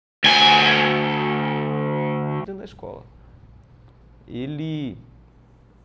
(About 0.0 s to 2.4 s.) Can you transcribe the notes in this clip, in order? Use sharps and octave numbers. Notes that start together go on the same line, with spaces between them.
D2 G#5